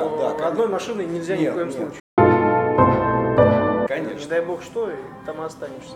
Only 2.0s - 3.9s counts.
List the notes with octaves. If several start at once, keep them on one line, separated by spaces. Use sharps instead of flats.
B1 B2 G#3 F4 A4
C2 B2 A3 A4 C5
B1 B2 A3 B4 D5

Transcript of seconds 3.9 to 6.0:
Конечно. Не дай бог что, и там и останешься.